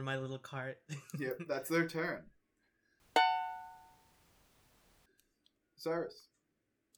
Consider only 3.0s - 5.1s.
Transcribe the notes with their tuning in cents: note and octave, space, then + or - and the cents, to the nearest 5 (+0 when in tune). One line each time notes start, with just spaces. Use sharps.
F#5 +0 A5 +35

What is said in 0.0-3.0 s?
in my little cart. yep, that's their turn.